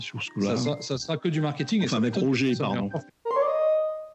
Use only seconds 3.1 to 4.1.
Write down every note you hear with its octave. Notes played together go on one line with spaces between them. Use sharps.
A#4
C6
C#5
D5
D#5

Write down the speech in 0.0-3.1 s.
sur ce coup-là. Ça, ça, sera que du marketing. Enfin, avec Roger, pardon.